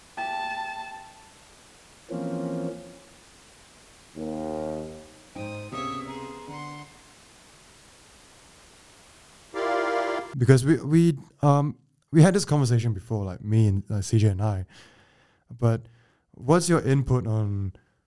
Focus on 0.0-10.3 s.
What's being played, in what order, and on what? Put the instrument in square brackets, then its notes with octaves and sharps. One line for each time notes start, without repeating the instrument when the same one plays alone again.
[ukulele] E4 G4 [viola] A5
[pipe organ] E3 F3 A#3 C4 C#4
[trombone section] D#2
[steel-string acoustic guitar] G#2 G5 [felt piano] D#4 [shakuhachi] C5 [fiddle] D#6
[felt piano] C#2 C3 [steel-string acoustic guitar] B3 A#4 [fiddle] C#5 E5 [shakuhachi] D#6
[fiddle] G#4 C5 [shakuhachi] A#5
[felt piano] D3 [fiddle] F#5 C6
[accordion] E4 F4 G4 A#4 D5 F5